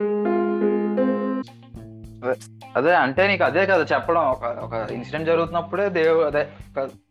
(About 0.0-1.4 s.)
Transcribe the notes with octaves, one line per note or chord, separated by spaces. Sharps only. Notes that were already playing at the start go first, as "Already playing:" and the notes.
Already playing: G#3
F4
G#3
C4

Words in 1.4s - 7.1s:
అదే అంటే నీకు అదే కదా చెప్పడం. ఒక ఒక ఇన్సిడెంట్ జరుగుతున్నప్పుడే దేవు అదే ఒక